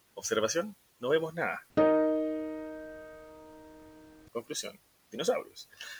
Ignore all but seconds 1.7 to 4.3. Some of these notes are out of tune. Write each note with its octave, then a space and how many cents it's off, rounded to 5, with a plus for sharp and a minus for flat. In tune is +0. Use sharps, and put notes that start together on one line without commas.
D#4 +0 A#4 +0 D#5 +0